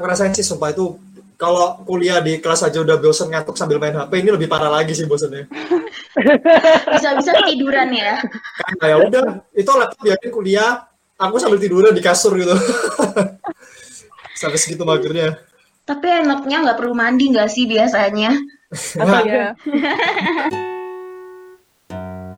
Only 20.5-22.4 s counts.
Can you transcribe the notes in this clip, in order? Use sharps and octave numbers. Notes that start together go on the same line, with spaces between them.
F#4 A5
F#2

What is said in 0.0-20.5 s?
rasain sih sumpah itu kalau kuliah di kelas aja udah bosen ngantuk sambil main HP ini lebih parah lagi sih bosennya Bisa-bisa tiduran ya. kan ya udah itu laptop biarin kuliah aku sambil tiduran di kasur gitu sampai segitu magernya Tapi enaknya nggak perlu mandi nggak sih biasanya? Nah, ya